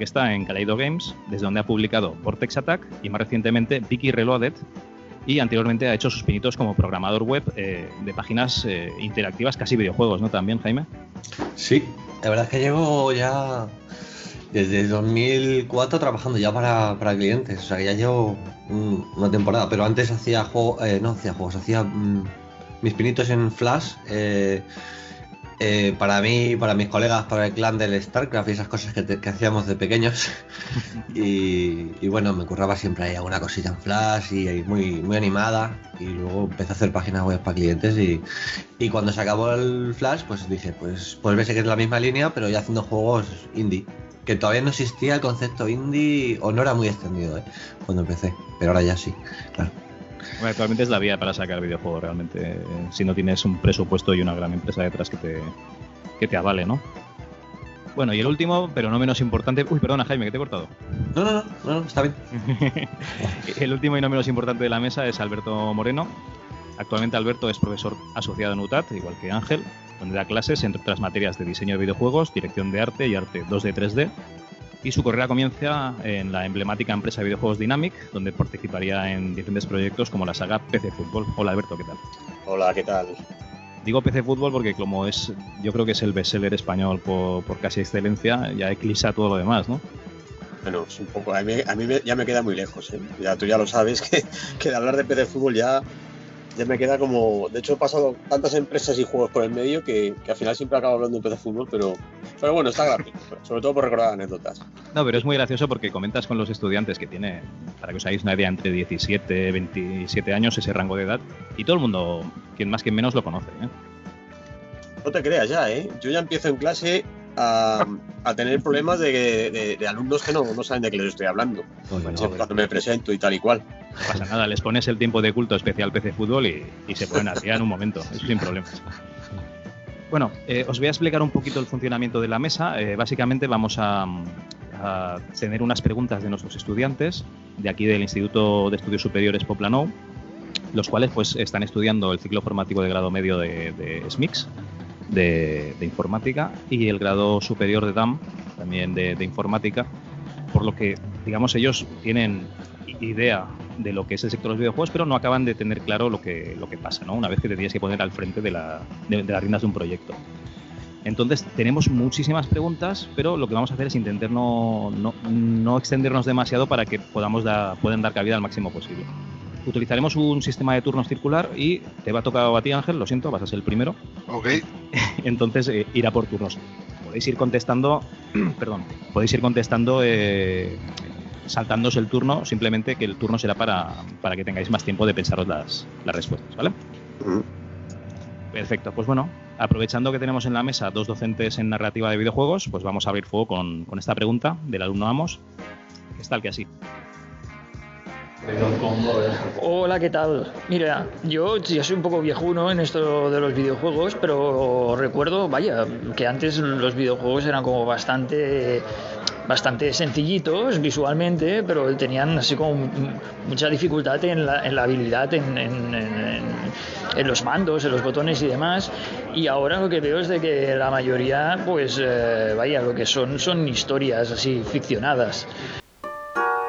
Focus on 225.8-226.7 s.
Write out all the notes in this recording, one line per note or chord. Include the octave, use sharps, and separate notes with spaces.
D5
F#4 A#4 G#5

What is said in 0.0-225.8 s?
está en Kaleido Games, desde donde ha publicado Vortex Attack y más recientemente Vicky Reloaded. Y anteriormente ha hecho sus pinitos como programador web eh, de páginas eh, interactivas, casi videojuegos, ¿no? También, Jaime. Sí, la verdad es que llevo ya desde 2004 trabajando ya para, clientes, o sea ya llevo una temporada, pero antes hacía juegos, eh, no hacía juegos, hacía mm, mis pinitos en Flash. Eh, para mí, para mis colegas, para el clan del StarCraft y esas cosas que, hacíamos de pequeños. y, bueno, me curraba siempre ahí alguna cosita en Flash y, muy, muy animada. Y luego empecé a hacer páginas web para clientes. Y, cuando se acabó el Flash, pues dije, pues, pues ves que es la misma línea, pero ya haciendo juegos indie. Que todavía no existía el concepto indie, o no era muy extendido, ¿eh? cuando empecé. Pero ahora ya sí, claro actualmente es la vía para sacar videojuegos realmente, si no tienes un presupuesto y una gran empresa detrás que te, que te avale, ¿no? Bueno, y el último, pero no menos importante. Uy, perdona, Jaime, que te he cortado. No, no, no, no, está bien. el último y no menos importante de la mesa es Alberto Moreno. Actualmente Alberto es profesor asociado en UTAT, igual que Ángel, donde da clases entre otras materias de diseño de videojuegos, dirección de arte y arte 2D 3D, y su carrera comienza en la emblemática empresa de videojuegos Dynamic, donde participaría en diferentes proyectos como la saga PC Fútbol. Hola Alberto, ¿qué tal? Hola, ¿qué tal? Digo PC Fútbol porque como es, yo creo que es el bestseller español por, casi excelencia, ya eclipsa todo lo demás, ¿no? Bueno, es un poco, a mí, ya me queda muy lejos, ¿eh? ya tú ya lo sabes que, que de hablar de PC Fútbol ya ya me queda como. De hecho, he pasado tantas empresas y juegos por el medio que, al final siempre acabo hablando de fútbol, pero, pero bueno, está gracioso, sobre todo por recordar anécdotas. No, pero es muy gracioso porque comentas con los estudiantes que tiene, para que os hagáis una idea, entre 17 y 27 años ese rango de edad, y todo el mundo, quien más que menos, lo conoce. ¿eh? No te creas ya, ¿eh? Yo ya empiezo en clase a, tener problemas de, alumnos que no, no saben de qué les estoy hablando. cuando me presento y tal y cual. No pasa nada, les pones el tiempo de culto especial PC Fútbol y, se pueden hacer en un momento, sin problemas. Bueno, eh, os voy a explicar un poquito el funcionamiento de la mesa. Eh, básicamente vamos a, tener unas preguntas de nuestros estudiantes de aquí del Instituto de Estudios Superiores Poplanou, los cuales pues están estudiando el ciclo formativo de grado medio de, de SMIX de, informática y el grado superior de DAM, también de, informática, por lo que, digamos, ellos tienen idea de lo que es el sector de los videojuegos, pero no acaban de tener claro lo que, lo que pasa, ¿no? Una vez que te tienes que poner al frente de, la, de, las riendas de un proyecto. Entonces, tenemos muchísimas preguntas, pero lo que vamos a hacer es intentar no, no, no extendernos demasiado para que podamos da, puedan dar cabida al máximo posible utilizaremos un sistema de turnos circular y te va a tocar a ti, Ángel, lo siento, vas a ser el primero. Ok. Entonces eh, irá por turnos. Podéis ir contestando, perdón, podéis ir contestando eh, saltándose el turno, simplemente que el turno será para, para que tengáis más tiempo de pensaros las, las respuestas, ¿vale? Perfecto, pues bueno, aprovechando que tenemos en la mesa dos docentes en narrativa de videojuegos, pues vamos a abrir fuego con, con esta pregunta del alumno Amos, que es tal que así. Hola, ¿qué tal? Mira, yo ya soy un poco viejuno en esto de los videojuegos, pero recuerdo, vaya, que antes los videojuegos eran como bastante bastante sencillitos visualmente, pero tenían así como mucha dificultad en la, en la habilidad en, en, en, los mandos, en los botones y demás. Y ahora lo que veo es de que la mayoría, pues eh, vaya, lo que son son historias así ficcionadas.